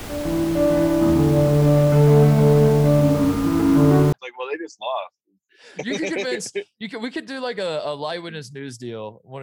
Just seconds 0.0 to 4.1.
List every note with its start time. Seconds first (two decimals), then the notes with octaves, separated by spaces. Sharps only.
0.09 D4
0.25 E3
0.40 E3
0.55 D4
0.70 E3
0.85 D4
1.01 E2
1.15 D3
1.31 D4
1.47 D3
1.61 D4
1.77 D4
1.92 D3
2.07 A3
2.22 A3
2.38 D3
2.54 A3
2.68 D3
2.84 D4
2.99 F#2
3.14 F#2
3.29 F#2
3.44 E3
3.59 F#2
3.75 D3
3.91 F#4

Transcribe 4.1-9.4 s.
It's like, well, they just lost. you could convince you could we could do like a, a live witness news deal one